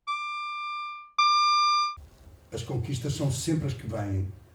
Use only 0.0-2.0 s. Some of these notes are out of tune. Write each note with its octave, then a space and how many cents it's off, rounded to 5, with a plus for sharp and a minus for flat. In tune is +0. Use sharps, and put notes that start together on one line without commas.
D6 +20
D6 +30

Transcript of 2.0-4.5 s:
é? As conquistas são sempre as que vêm,